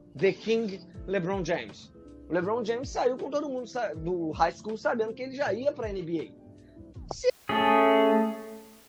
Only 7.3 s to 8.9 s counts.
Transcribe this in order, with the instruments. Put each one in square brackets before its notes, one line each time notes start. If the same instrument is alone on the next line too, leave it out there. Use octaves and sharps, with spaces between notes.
[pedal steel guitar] A3 C#4 G#4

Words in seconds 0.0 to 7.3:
The King LeBron James. O LeBron James saiu com todo mundo do high school sabendo que ele já ia para a NBA. Se